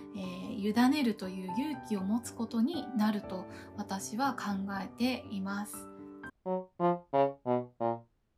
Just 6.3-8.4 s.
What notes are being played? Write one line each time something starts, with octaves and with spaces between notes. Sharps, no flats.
F#3
F3
C#3
B2
A#2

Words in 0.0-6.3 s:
えー、委ねるという勇気を持つことになると私は考えています。